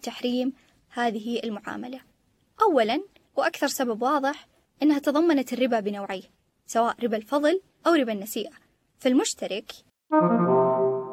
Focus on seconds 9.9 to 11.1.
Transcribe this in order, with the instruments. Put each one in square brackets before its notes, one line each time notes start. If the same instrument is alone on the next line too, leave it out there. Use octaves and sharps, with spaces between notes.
[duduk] D#4
F3
A#3
F3
C3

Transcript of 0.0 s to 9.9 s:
تحريم هذه المعاملة. أولا وأكثر سبب واضح أنها تضمنت الربا بنوعيه سواء ربا الفضل أو ربا النسيئة. فالمشترك